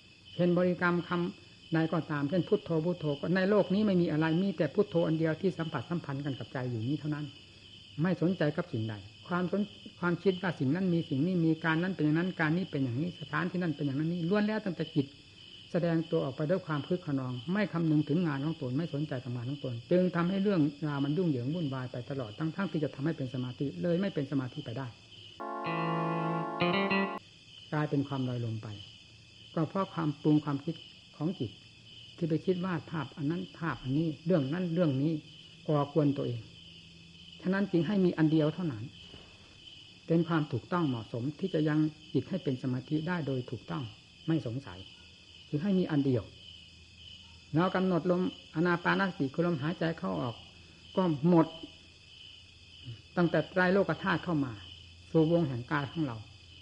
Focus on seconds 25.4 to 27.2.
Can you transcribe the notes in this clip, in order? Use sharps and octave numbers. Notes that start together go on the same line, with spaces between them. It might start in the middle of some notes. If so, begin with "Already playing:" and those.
Already playing: A3 C#4 F4
E3
F3
G3
G3